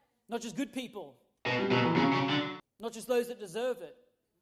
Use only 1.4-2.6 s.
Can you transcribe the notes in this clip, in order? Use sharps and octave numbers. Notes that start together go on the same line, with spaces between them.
B2 B3
G3
B2 F#3
E3
C#3 F#3
C#3
D3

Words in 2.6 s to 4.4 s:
not just those that deserve it.